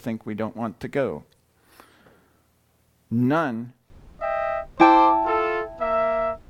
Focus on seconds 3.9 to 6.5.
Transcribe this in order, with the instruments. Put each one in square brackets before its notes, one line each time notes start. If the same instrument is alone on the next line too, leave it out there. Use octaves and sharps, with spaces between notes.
[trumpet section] D#5 E5 G5
[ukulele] E4 G5 A5 [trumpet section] C5 D6
[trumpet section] F4 A4
A#3 E5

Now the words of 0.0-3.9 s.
think we don't want to go. None